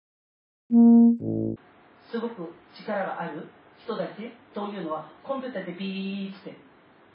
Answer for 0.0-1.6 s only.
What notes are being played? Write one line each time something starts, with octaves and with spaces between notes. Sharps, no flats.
A#3
A1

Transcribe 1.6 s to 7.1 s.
すごく力がある人たちというのはコンピューターでビーって